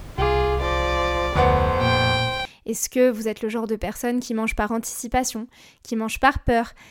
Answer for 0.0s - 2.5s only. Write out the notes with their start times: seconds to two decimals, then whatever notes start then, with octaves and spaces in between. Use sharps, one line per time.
0.18 C2 F4 G#4 D6
0.61 F3 D5
1.36 F1 D2 B3 C5 F#5
1.81 A#2 G5